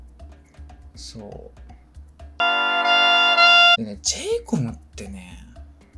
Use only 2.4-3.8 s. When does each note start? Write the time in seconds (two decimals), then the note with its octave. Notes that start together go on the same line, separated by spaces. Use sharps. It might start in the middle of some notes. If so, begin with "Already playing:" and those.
Already playing: G3 B3 D4 F4 F5
2.82 F5
3.34 F5